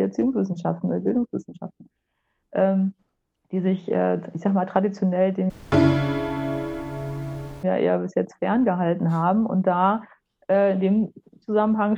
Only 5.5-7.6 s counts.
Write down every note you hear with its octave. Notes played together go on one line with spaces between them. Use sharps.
C#3 D4 E4